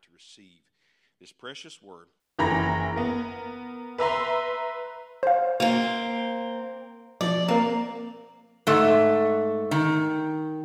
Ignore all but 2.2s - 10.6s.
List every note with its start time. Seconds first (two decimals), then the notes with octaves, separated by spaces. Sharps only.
2.39 F#1 E3 A#5 B5 A#6
2.96 B3 A#4
3.98 B4 E5 A#5 C6
5.23 C5 F5
5.60 A#3 C4
7.21 F3 D5
7.48 A#3 C4 A#4
8.67 G#2 A3
9.71 D#3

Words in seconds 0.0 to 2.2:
to receive this precious word.